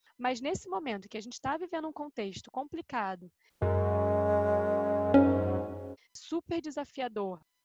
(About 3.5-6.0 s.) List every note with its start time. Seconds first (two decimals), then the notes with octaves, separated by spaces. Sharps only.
3.62 F#2 G#3
5.14 G#2 C#4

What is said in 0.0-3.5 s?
mas nesse momento que a gente está vivendo um contexto complicado,